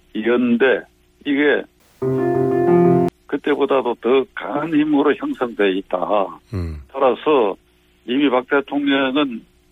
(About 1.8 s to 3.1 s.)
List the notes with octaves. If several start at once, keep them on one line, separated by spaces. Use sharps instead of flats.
C3
F4
C3
F4
F3
C3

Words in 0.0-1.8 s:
연대 이게